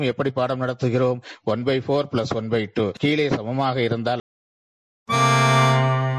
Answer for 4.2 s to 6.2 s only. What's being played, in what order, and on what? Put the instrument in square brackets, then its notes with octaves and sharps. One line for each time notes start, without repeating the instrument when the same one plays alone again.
[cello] C3 [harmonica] A3 A#3 D6